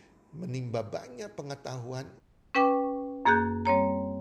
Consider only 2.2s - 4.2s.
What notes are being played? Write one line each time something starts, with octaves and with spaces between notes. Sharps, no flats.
C#4 B4 G5 C#6 D6
F#2 A#3 G#4 F#6 G6
G3 C4 C#5 A#5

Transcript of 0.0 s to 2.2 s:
menimba banyak pengetahuan,